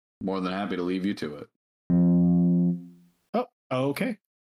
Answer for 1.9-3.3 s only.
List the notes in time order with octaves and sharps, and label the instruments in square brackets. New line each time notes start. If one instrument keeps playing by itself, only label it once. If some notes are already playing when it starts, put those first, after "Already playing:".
Already playing: [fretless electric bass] F3 C4